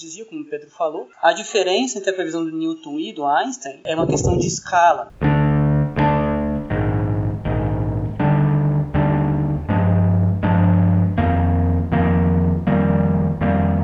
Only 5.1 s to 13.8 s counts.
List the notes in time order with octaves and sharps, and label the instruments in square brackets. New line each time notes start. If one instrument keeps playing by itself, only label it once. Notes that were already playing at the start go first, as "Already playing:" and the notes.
[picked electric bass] D2 D3 G#3 D4
D2 D3 G#3 D4
A#1 G#2 D#3
A#1 G#2 D#3
D#2 D3 G3 D4
D#2 D3 G3 D4
G2 F3 G#3 D4
G2 F3 G#3 D4
F2 D#3 A#3
F2 D#3 A#3
F2 D#3 G3 A#3
F2 D#3 G3 A#3